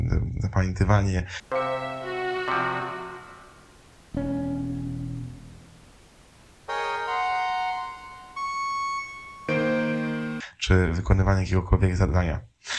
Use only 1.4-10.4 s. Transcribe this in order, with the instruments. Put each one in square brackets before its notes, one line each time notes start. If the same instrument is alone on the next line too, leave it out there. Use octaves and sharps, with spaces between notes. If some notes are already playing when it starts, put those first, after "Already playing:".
[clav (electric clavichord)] C3 [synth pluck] C5 F5 C#7 [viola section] E5
[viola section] F#4
[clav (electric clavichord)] C3 F3 [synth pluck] D5
[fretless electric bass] E1 C#4
[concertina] G#4 A#4 C#5 D#5 G5 D#6
F#5 A#5 C6
[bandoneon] C#6
[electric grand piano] D#3 A#3 C5 G6 D7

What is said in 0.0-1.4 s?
zapamiętywanie